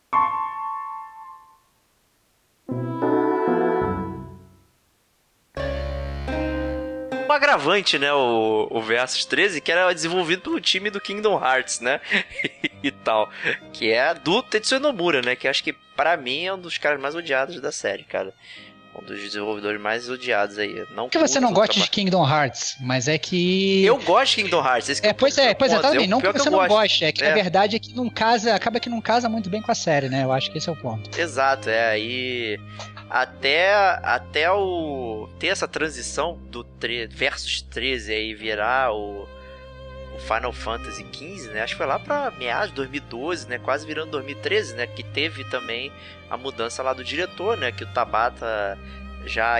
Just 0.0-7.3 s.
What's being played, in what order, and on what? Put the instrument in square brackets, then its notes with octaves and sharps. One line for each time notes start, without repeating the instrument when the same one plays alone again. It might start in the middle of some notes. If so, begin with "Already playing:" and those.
[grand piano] A5 C6 C#6
[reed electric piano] B2 C4 [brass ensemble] E4
[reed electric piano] C#4 D#4 [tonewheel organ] F#4 A4
[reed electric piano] F3 B3 F4
C2 F#2
[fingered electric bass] C#2 [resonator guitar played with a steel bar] C#5 D5
[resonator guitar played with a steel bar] C4 D#4
C4